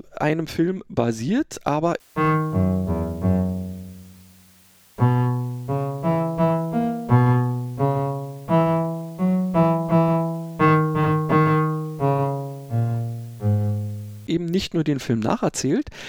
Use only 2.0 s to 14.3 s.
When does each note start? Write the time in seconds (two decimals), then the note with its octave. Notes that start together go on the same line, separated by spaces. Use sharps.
2.17 D#3
2.53 F#2
2.87 E2
3.22 F#2
4.98 B2
5.68 C#3
6.03 E3
6.38 E3
6.73 A#3
7.09 B2
7.78 C#3
8.49 E3
9.19 F#3
9.54 E3
9.89 E3
10.60 D#3
10.95 D#3
11.30 D#3
12.00 C#3
12.70 A#2
13.41 G#2